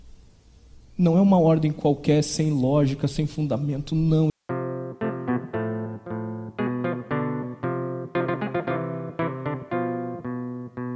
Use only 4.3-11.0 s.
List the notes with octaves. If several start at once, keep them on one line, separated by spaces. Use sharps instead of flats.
C3 F3
C3 F3 A3
B2 B3
A2 F3 A3
A2 F3
B2 G#3 G#4
F3 F4
B2 D3 D4
C3 F3
C3 F3 F4
F3 F4
G#3 G#4
F3 F4
C3 E3 F3 F4
C3 E3 E4
D3 D4
B2 F3 F4
B2
B2